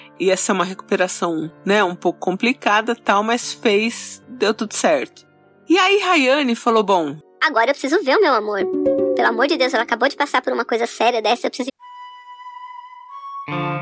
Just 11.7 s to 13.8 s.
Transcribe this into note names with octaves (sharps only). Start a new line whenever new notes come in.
B5
C#6
D3 F3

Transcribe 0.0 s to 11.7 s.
e essa é uma recuperação, né, um pouco complicada tal, mas fez, deu tudo certo. E aí Rayane falou: Bom. Agora eu preciso ver o meu amor. Pelo amor de Deus, ela acabou de passar por uma coisa séria dessa, eu preciso